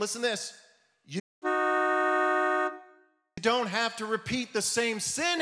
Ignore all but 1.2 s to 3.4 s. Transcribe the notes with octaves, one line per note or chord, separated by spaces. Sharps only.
D#4 F#4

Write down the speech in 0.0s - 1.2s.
listen this you